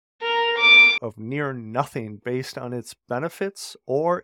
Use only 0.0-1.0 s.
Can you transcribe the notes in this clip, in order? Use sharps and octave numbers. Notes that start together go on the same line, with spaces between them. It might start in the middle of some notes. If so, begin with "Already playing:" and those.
A#4
D6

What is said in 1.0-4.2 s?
of near nothing based on its benefits or